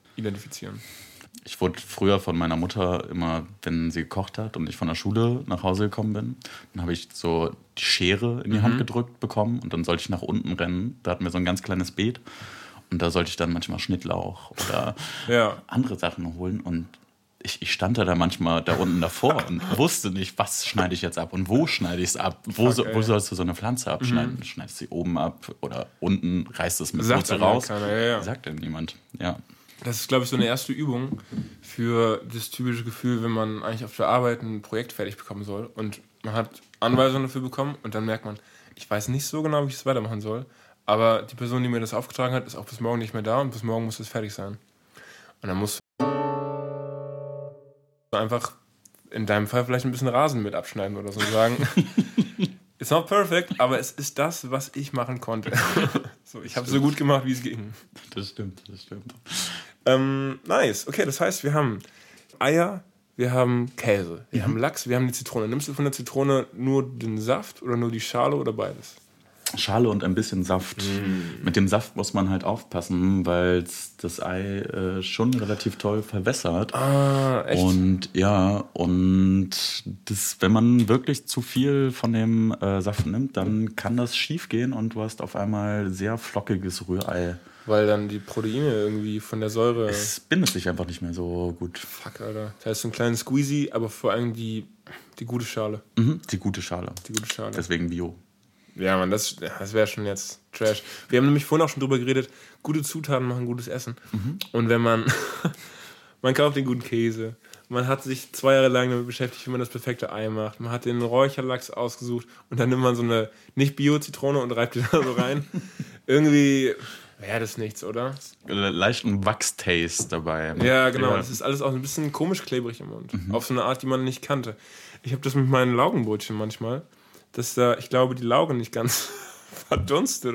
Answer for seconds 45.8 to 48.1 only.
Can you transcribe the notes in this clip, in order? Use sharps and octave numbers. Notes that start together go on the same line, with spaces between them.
C#3 D4 A4